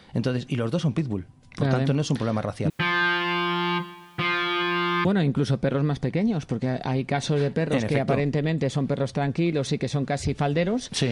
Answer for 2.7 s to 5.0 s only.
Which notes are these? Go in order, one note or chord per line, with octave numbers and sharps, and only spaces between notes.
F3
F3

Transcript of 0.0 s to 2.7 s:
Entonces, y los dos son pitbull. Por tanto, no es un problema racial.